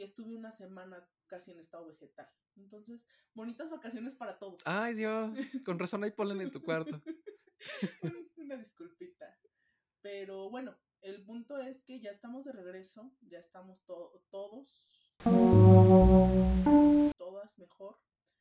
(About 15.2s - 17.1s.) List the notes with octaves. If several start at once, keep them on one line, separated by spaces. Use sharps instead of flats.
F#3 A#3
G#2
B1
D4